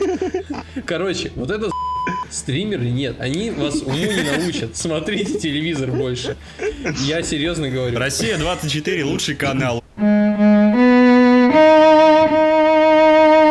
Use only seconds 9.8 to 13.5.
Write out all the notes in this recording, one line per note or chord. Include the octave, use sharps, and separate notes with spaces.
G#3
G#3
B3
D#4
D#4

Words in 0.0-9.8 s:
Короче, вот это стримеры нет. Они вас уму не научат. Смотрите телевизор больше. Я серьезно говорю. Россия 24 лучший канал.